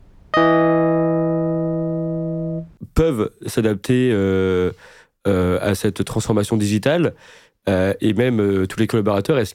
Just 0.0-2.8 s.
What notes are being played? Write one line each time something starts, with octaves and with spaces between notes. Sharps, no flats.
E3 D#5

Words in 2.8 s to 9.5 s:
peuvent s'adapter euh, à cette transformation digitale et même tous les collaborateurs est-ce